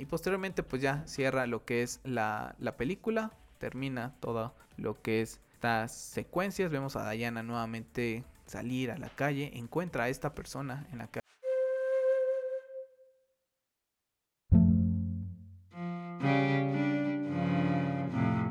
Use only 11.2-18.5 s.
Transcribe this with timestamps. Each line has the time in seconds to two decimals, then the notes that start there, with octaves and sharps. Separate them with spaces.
11.44 C5
14.52 F#2 F3 A3
15.73 F3
16.21 C#3 G3 G4
16.71 G3 D4
17.27 G2 C#3 F3
18.09 F2 A2 C3